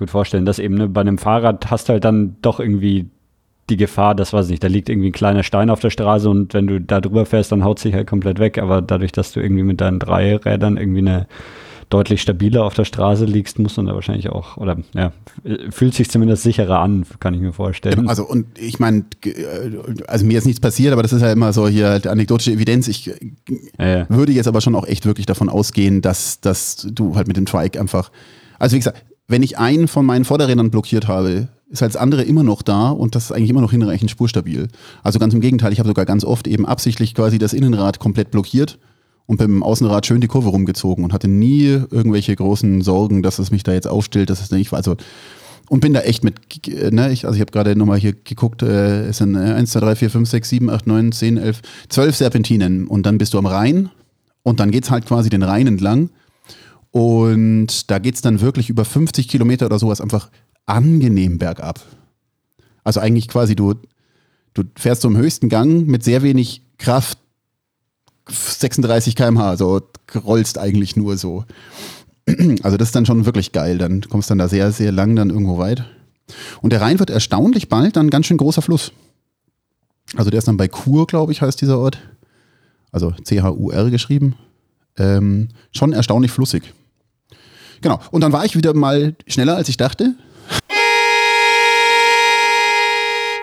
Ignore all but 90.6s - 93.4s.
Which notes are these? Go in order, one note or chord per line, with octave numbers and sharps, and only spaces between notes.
G#4 A#4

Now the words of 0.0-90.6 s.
gut vorstellen, dass eben ne, bei einem Fahrrad hast du halt dann doch irgendwie die Gefahr, das weiß ich nicht, da liegt irgendwie ein kleiner Stein auf der Straße und wenn du da drüber fährst, dann haut sich halt komplett weg. Aber dadurch, dass du irgendwie mit deinen drei Rädern irgendwie eine deutlich stabiler auf der Straße liegst, muss man da wahrscheinlich auch, oder ja, fühlt sich zumindest sicherer an, kann ich mir vorstellen. Also und ich meine, also mir ist nichts passiert, aber das ist ja immer so hier halt anekdotische Evidenz. Ich ja, ja. würde jetzt aber schon auch echt wirklich davon ausgehen, dass, dass du halt mit dem Trike einfach, also wie gesagt, wenn ich einen von meinen Vorderrädern blockiert habe, ist halt das andere immer noch da und das ist eigentlich immer noch hinreichend spurstabil. Also ganz im Gegenteil, ich habe sogar ganz oft eben absichtlich quasi das Innenrad komplett blockiert und beim Außenrad schön die Kurve rumgezogen und hatte nie irgendwelche großen Sorgen, dass es mich da jetzt aufstellt, dass es nicht war. Also, und bin da echt mit, ne, ich, also ich habe gerade nochmal hier geguckt, äh, es sind äh, 1, 2, 3, 4, 5, 6, 7, 8, 9, 10, 11, 12 Serpentinen und dann bist du am Rhein und dann geht's halt quasi den Rhein entlang und da geht's dann wirklich über 50 Kilometer oder sowas einfach angenehm bergab. Also eigentlich quasi du, du fährst so im höchsten Gang mit sehr wenig Kraft 36 km/h, so rollst eigentlich nur so. Also das ist dann schon wirklich geil. Dann kommst dann da sehr, sehr lang dann irgendwo weit. Und der Rhein wird erstaunlich bald dann ganz schön großer Fluss. Also der ist dann bei Chur, glaube ich, heißt dieser Ort. Also C-H-U-R geschrieben. Ähm, schon erstaunlich flussig. Genau. Und dann war ich wieder mal schneller, als ich dachte.